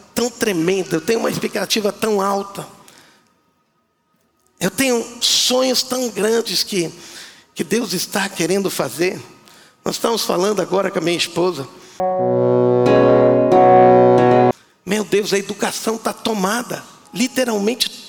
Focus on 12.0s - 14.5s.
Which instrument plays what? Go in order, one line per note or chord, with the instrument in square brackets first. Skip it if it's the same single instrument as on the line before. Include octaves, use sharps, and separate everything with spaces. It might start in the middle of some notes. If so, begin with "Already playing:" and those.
Already playing: [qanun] F#3
[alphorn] B2
[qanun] G#3 C#4
[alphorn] B2 [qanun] F#3
[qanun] F#3
G#3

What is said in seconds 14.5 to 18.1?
Meu Deus, a educação está tomada, literalmente